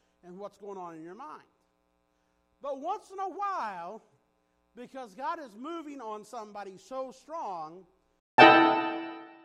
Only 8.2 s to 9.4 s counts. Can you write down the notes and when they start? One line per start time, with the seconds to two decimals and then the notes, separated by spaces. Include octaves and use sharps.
8.38 E4 A4 D#5 F#5 G5 A5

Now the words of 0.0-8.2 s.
and what's going on in your mind. But once in a while, because God is moving on somebody so strong